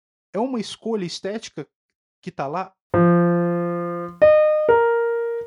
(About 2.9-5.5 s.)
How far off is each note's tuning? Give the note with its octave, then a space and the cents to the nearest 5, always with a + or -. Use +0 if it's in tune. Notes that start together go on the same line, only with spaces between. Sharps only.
F3 -15
D#5 -30
A#4 +0